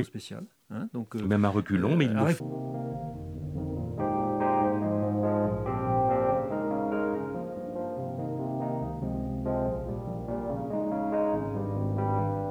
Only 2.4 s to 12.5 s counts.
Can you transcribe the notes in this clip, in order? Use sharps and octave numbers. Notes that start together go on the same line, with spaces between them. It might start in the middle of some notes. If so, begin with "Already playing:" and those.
Already playing: C3 D#3 A#3
C3
D#3 A#3
G1
F2 D#3
G1
F2 D#3
A#2
G#3 D#4 G4 C5
A#2
G#3 D#4 G4 C5
G#2
F3 G#3
G#2
F3 G#3
A#1
A#2 F3 C4 G4
A#1
A#2 F3 C4 G4
C#3
G#3 D#4 A#4
C#3
G#3 D#4 A#4
G2
F3 A#3
G2
F3 A#3
C3
D#3 A#3 D#4
C3
D#3 A#3 D#4
C#2
C3 F3 G#3 C4
C#2
C3 F3 G#3 C4
A#1
A#2 G3
A#1
A#2 G3
C#3
G#3 D#4
C#3
G#3 D#4
G#1
G2 G3
G#1
G2 G3
G2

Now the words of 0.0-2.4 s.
spéciales. hein. donc, euh, Même à reculons, mais il à le fait.